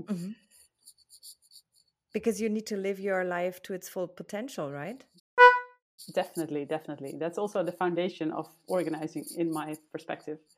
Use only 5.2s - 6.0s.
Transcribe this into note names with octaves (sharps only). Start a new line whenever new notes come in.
B4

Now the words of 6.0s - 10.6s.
Definitely definitely. That's also the foundation of organizing in my perspective.